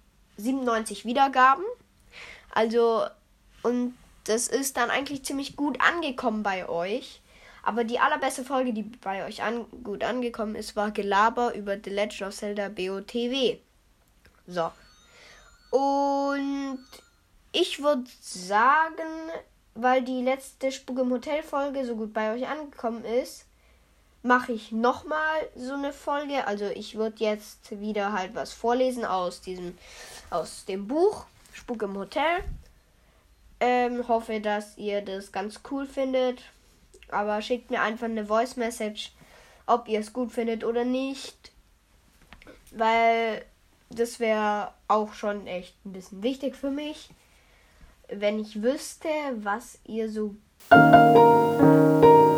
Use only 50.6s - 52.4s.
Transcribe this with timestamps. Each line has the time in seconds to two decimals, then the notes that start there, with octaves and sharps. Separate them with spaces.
50.71 D#3 A#3 C#4 F5 F6
50.93 F5 F6
51.15 A#4 A#5
51.59 D#3 C#4
52.02 A#4 A#5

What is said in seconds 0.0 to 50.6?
97 Wiedergaben. Also, und das ist dann eigentlich ziemlich gut angekommen bei euch. Aber die allerbeste Folge, die bei euch an, gut angekommen ist, war Gelaber über The Legend of Zelda BOTW. So. Und ich würde sagen, weil die letzte Spuk im Hotel Folge so gut bei euch angekommen ist, mache ich nochmal so eine Folge. Also ich würde jetzt wieder halt was vorlesen aus diesem, aus dem Buch Spuk im Hotel. Ähm, hoffe, dass ihr das ganz cool findet. Aber schickt mir einfach eine Voice Message, ob ihr es gut findet oder nicht. Weil das wäre auch schon echt ein bisschen wichtig für mich, wenn ich wüsste, was ihr so